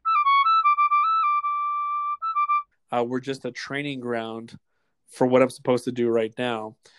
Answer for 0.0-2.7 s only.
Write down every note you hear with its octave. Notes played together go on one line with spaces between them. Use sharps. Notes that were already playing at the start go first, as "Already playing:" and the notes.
E6
D6
C#6
E6
D6
D6
D6
E6
D6
D6
E6
D6
D6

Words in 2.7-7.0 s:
uh, were just a training ground for what I'm supposed to do right now?